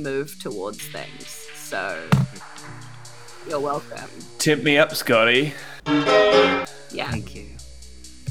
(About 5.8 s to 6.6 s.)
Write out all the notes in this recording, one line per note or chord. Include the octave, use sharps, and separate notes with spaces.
C#3
G#3 B3 D#5
F2 C4 G#4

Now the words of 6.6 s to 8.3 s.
Yeah. Thank you.